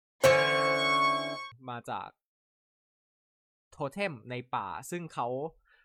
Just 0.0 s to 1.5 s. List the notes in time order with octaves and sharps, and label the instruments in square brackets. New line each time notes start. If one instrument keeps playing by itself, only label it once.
[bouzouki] D3 E3 C#4 [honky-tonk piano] C5 [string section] C#6